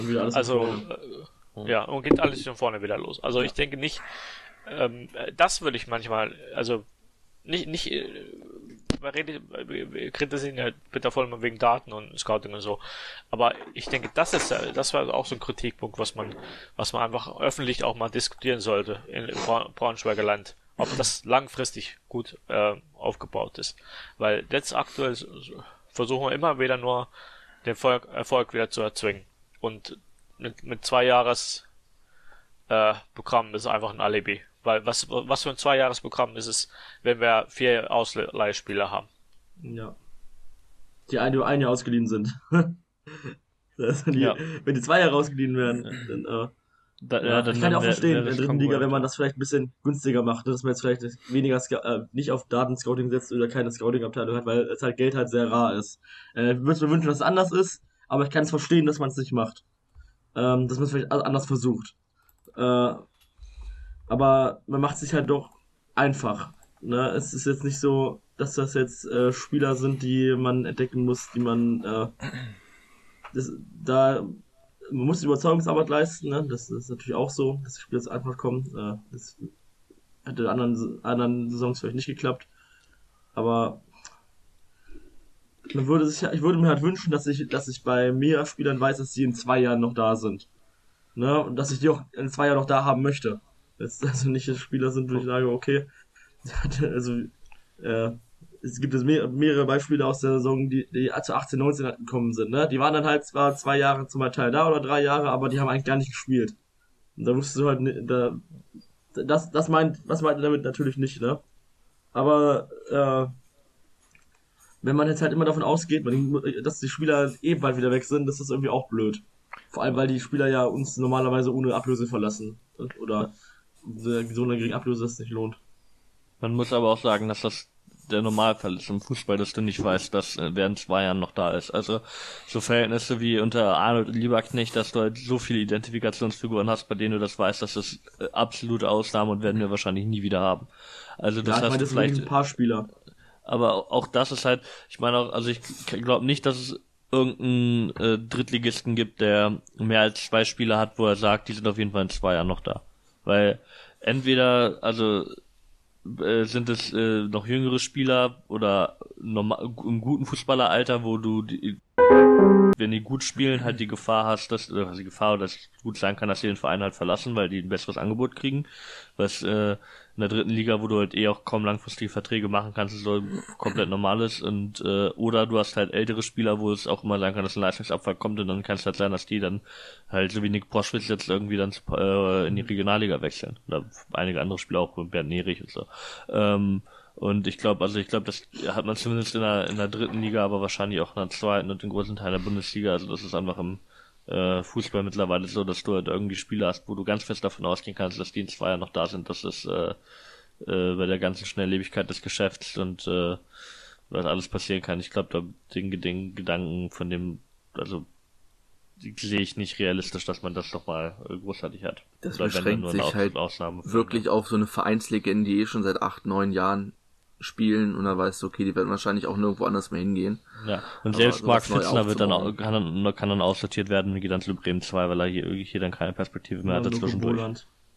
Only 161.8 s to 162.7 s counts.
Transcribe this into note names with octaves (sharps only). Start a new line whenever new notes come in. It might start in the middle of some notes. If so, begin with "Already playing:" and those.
B4
C4 G#4
G3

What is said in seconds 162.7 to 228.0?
wenn die gut spielen, halt die Gefahr hast, dass, oder was die Gefahr, dass es gut sein kann, dass sie den Verein halt verlassen, weil die ein besseres Angebot kriegen, was äh, in der dritten Liga, wo du halt eh auch kaum langfristige Verträge machen kannst, so komplett normal ist und äh, oder du hast halt ältere Spieler, wo es auch immer sein kann, dass ein Leistungsabfall kommt und dann kann es halt sein, dass die dann halt so wie Nick Proschwitz jetzt irgendwie dann äh, in die Regionalliga wechseln. Oder einige andere Spieler auch, Bernd Nerich und so. Ähm, und ich glaube, also ich glaube, das hat man zumindest in der, in der dritten Liga, aber wahrscheinlich auch in der zweiten und in großen Teil der Bundesliga. Also das ist einfach im äh, Fußball mittlerweile so, dass du halt irgendwie Spieler hast, wo du ganz fest davon ausgehen kannst, dass die in zwei Jahren noch da sind. Das ist äh, äh, bei der ganzen Schnelllebigkeit des Geschäfts und äh, was alles passieren kann. Ich glaube, da den, den Gedanken von dem, also sehe ich nicht realistisch, dass man das nochmal äh, großartig hat. Das Oder beschränkt sich halt wirklich auf so eine Vereinslegende, die eh schon seit acht, neun Jahren spielen und da weißt du, okay, die werden wahrscheinlich auch nirgendwo anders mehr hingehen. Ja, und Aber selbst Mark sowas neu Fitzner wird dann auch, kann dann, kann dann aussortiert werden und geht dann zu Bremen 2, weil er hier, hier dann keine Perspektive mehr hat Ja, Luke dazwischendurch. Boland.